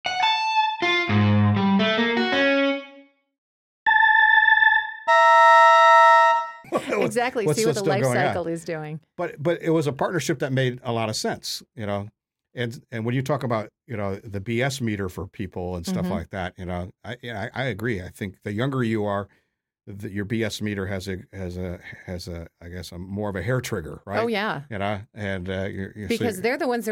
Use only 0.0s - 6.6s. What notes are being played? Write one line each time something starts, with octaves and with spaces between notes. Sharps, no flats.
F#5
A5
F4
G#2
G3
A3
A#3
F#4
C#4
A5
E5 A#5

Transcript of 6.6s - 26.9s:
exactly, see what the life going on? cycle is doing. But but it was a partnership that made a lot of sense, you know. And and when you talk about you know the BS meter for people and stuff Mhm. like that, you know, I, I I agree. I think the younger you are, the, your BS meter has a has a has a I guess a more of a hair trigger, right? Oh yeah, You know, and uh, you're, you're so because you're- they're the ones that